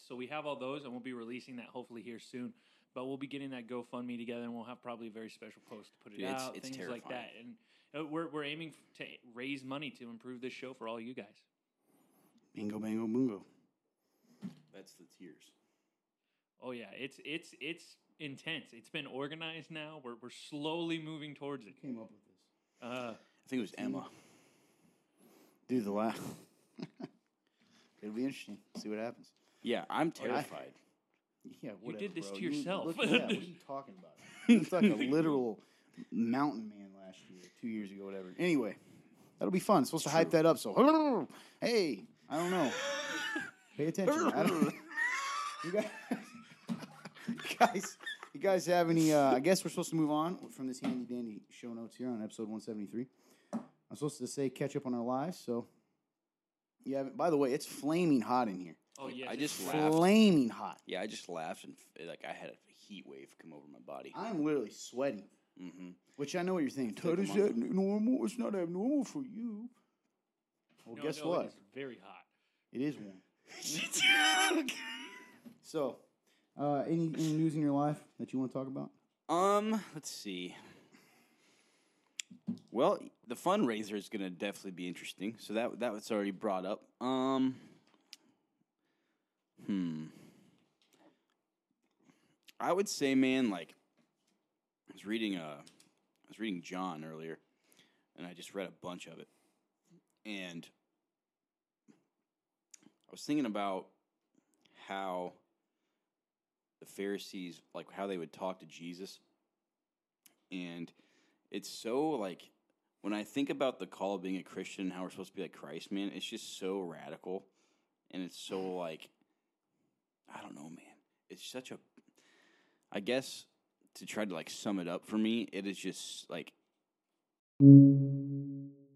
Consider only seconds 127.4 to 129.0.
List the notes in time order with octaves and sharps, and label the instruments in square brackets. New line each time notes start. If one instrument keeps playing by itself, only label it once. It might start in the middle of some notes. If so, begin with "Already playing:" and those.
[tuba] C#3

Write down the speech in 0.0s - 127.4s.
So we have all those, and we'll be releasing that hopefully here soon. But we'll be getting that GoFundMe together, and we'll have probably a very special post to put it Dude, it's- out, it's things like that. And uh, we're we're aiming f- to raise money to improve this show for all you guys. Bingo, bango, bungo. That's the tears. Oh yeah, it's it's it's intense. It's been organized now. We're we're slowly moving towards it. Came up with this, Uh, I think it was Emma. dude. The last. It'll be interesting. See what happens. Yeah, I'm terrified. Yeah, whatever, did this bro. to You- yourself. look- yeah, what are you talking about? It's like a literal mountain man last year, two years ago, whatever. Anyway, that'll be fun. supposed to hype that up. So, hey, I don't know. Pay attention. I don't, you guys, you guys, you guys have any? Uh, I guess we're supposed to move on from this handy dandy show notes here on episode one seventy three. I'm supposed to say catch up on our lives. So, yeah. By the way, it's flaming hot in here. oh yeah, I just laughed. Flaming hot. Yeah, I just laughed and like I had a heat wave come over my body. I'm literally sweating. Mm-hmm. Which I know what you're thinking. Todd, is that normal? It's not abnormal for you. Well, No, guess no, what? It's very hot. It is warm. so, uh, any, any news in your life that you want to talk about? Um, let's see. Well, the fundraiser is going to definitely be interesting. So that that was already brought up. Um, hmm. I would say, man, like I was reading uh, I was reading John earlier, and I just read a bunch of it, and I was thinking about how the Pharisees, like how they would talk to Jesus. And it's so like when I think about the call of being a Christian how we're supposed to be like Christ, man, it's just so radical. And it's so like I don't know, man. It's such a I guess to try to like sum it up for me, it is just like